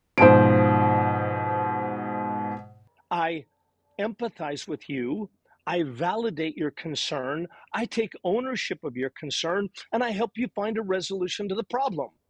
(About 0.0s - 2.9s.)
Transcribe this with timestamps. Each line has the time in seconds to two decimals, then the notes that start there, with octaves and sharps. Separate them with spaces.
0.18 G#2 B2 F3 C5 D7